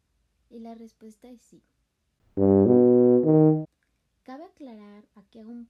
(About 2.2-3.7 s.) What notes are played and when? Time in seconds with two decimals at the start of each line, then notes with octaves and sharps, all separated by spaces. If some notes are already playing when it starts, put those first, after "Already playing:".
2.37 G2
2.66 B2
3.24 D#3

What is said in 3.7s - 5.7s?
Cabe aclarar, aquí